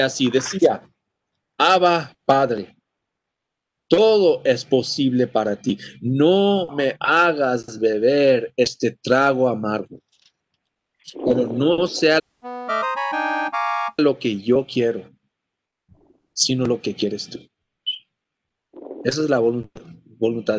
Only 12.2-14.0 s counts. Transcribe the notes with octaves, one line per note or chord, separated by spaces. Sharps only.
B3
A3 D#5 E5 D6 F6
C5 A#5 D#6
C#5 G#5 A#5 B5
D4 D#4 G5 G#5
F5 G#5 A#5 C#6 D6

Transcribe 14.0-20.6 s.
lo que yo quiero, sino lo que quieres tú. Esa es la voluntad,